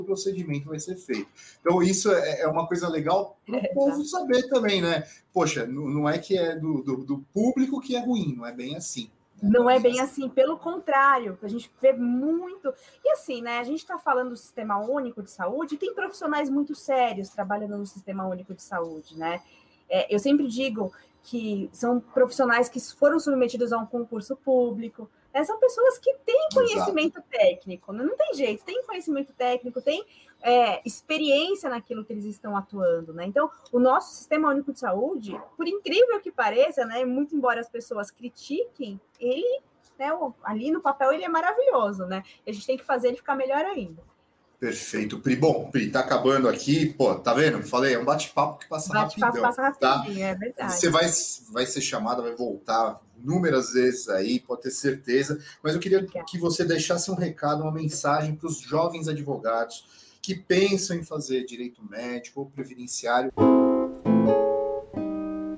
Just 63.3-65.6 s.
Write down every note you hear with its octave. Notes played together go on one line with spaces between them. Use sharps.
C4 E4 F#4 G#4 A4
A#2 E3 A3 C4
G#4 A4 C#5
G3 D#4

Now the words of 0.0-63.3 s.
procedimento vai ser feito. Então, isso é, é uma coisa legal para o é, povo saber também, né? Poxa, não é que é do, do, do, público que é ruim, não é bem assim. Né? Não é bem assim, pelo contrário, a gente vê muito. E assim, né? A gente está falando do sistema único de saúde, tem profissionais muito sérios trabalhando no sistema único de saúde, né? É, eu sempre digo que são profissionais que foram submetidos a um concurso público, né? São pessoas que têm conhecimento Exato. técnico, né? não tem jeito, tem conhecimento técnico, tem é, experiência naquilo que eles estão atuando, né? Então, o nosso sistema único de saúde, por incrível que pareça, né? Muito embora as pessoas critiquem, ele, né, ali no papel, ele é maravilhoso, né? A gente tem que fazer ele ficar melhor ainda. Perfeito, Pri. Bom, Pri, tá acabando aqui. Pô, tá vendo? Falei, é um bate-papo que passa bate rapidão. Passa tá? rapidinho, tá? é verdade. Você vai, vai ser chamada, vai voltar inúmeras vezes aí, pode ter certeza. Mas eu queria que você deixasse um recado, uma mensagem para os jovens advogados que pensam em fazer direito médico ou previdenciário.